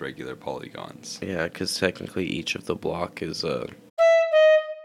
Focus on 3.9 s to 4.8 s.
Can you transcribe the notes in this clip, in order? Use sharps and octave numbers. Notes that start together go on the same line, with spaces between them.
E5
D#5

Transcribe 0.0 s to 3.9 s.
regular polygons. Yeah, because technically each of the block is a